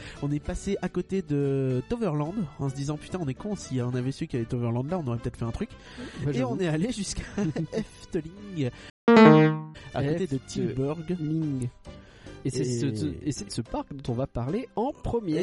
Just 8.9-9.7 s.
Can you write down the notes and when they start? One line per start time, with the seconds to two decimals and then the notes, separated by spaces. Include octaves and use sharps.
9.08 A#3
9.16 A3
9.25 D#3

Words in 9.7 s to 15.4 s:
à côté de Tilburg. Et c'est ce, de ce parc dont on va parler en premier.